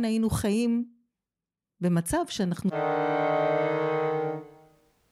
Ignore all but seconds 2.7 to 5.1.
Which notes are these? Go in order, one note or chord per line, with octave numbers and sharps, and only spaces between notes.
D3 D#3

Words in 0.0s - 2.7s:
היינו חיים במצב שאנחנו